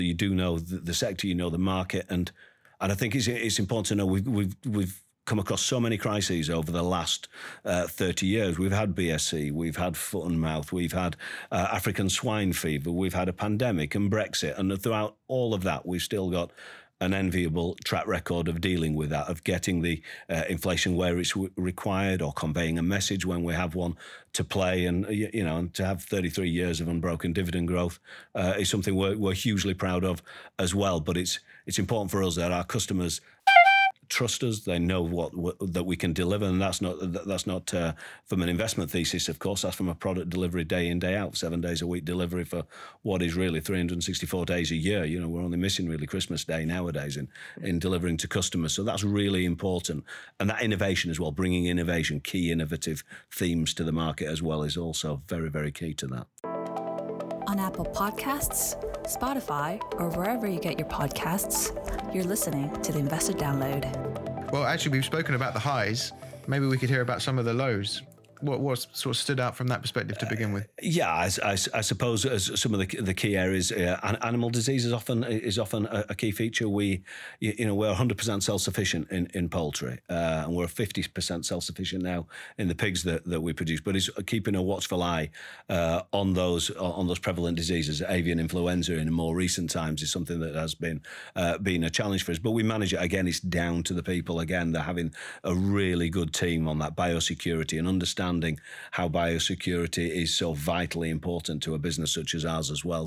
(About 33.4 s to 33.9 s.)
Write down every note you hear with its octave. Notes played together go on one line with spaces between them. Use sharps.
G5
F5
G5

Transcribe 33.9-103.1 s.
trust us. They know what, what that we can deliver, and that's not that's not uh, from an investment thesis. Of course, that's from a product delivery day in day out, seven days a week delivery for what is really 364 days a year. You know, we're only missing really Christmas Day nowadays in in delivering to customers. So that's really important, and that innovation as well, bringing innovation, key innovative themes to the market as well, is also very very key to that. On Apple Podcasts, Spotify, or wherever you get your podcasts. You're listening to the Investor Download. Well, actually, we've spoken about the highs. Maybe we could hear about some of the lows what what sort of stood out from that perspective to begin with? Uh, yeah, I, I, I, suppose as some of the, the key areas, uh, animal disease is often is often a, a, key feature. We, you know, we're 100 percent self sufficient in, in poultry, uh, and we're 50 percent self sufficient now in the pigs that, that we produce. But it's keeping a watchful eye uh, on those on those prevalent diseases. Avian influenza in more recent times is something that has been uh, been a challenge for us. But we manage it again. It's down to the people again. They're having a really good team on that biosecurity and understand understanding how biosecurity is so vitally important to a business such as ours as well.